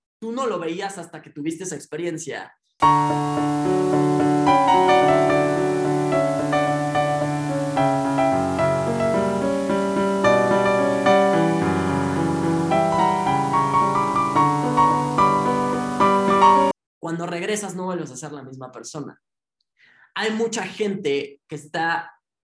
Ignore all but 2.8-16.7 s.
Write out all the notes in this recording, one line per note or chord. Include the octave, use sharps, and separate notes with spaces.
D3 A#5 C#6
D3
D3
F#3
D3
D3
C#4 G5 B5
F#5 A#5
F#3
D5 F#5
D3
E5
D3 D5
F#3
D3
C#4 E5
D3
D5 F#5
D3
D3 D5 F#5
D3
C#4
C#3 E5 G5
C#3
E5 G5
F#2
C#3 E5
A#3
E5
G3
C#4
G3
G3
B2 D5
G3
D5
C#4
G3 D5 F#5
E3
F#2
C#3
E3
E3
G3 E5 G5
B5
G3 F#5 A#5
C#3 G5 B5
C#3 A#5 C#6
A#5 C#6
G3
B5 D6
C#3
B5 D6
D3 A#5 C#6
B3
A#5 C#6
D3
G3 B5 D6
B3
B3
G3 B5 D6
G3 D6
A#5 C#6
C#4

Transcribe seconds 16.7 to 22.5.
cuando regresas no vuelves a ser la misma persona. Hay mucha gente que está,